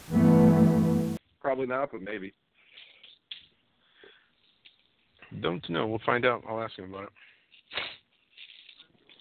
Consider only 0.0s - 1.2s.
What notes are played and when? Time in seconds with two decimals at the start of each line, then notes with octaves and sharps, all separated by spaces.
0.10 G2 E3 A3 B3